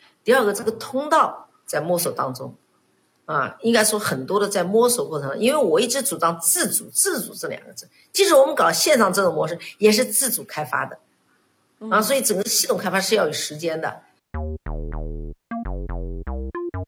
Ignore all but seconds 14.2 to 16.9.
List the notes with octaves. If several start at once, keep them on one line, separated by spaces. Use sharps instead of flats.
D#2
D#1
D#1
A#3
F#1
F1
C2
F4
F#2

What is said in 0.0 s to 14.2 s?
第二个这个通道在摸索当中，啊，应该说很多的在摸索过程。因为我一直主张自主，自主这两个字，即使我们搞线上这种模式，也是自主开发的，啊，所以整个系统开发是要有时间的。